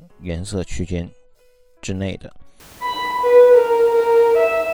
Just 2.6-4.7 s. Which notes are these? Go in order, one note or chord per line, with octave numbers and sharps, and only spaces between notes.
B5
B4
A#4
A#4
E5